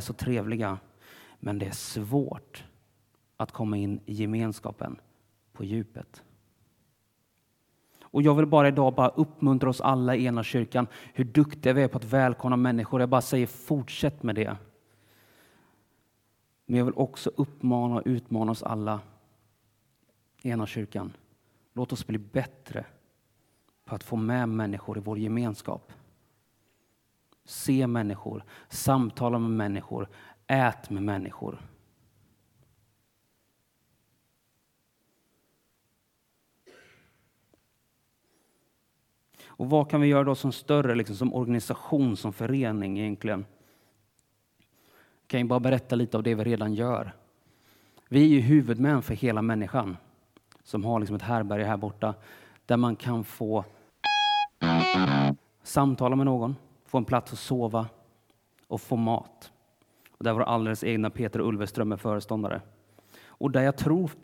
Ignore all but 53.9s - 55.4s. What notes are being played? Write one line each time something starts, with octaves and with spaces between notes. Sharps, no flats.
G#5
E2
F#4
F#2
C#2